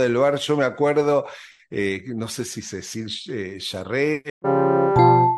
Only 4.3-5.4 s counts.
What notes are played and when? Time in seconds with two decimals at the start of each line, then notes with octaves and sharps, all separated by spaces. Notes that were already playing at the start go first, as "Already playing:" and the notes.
4.45 C#3 F3 G3
4.96 B2 F3 F4 A5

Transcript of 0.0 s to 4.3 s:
Del bar, yo me acuerdo, eh, no sé si Cecil eh, Charré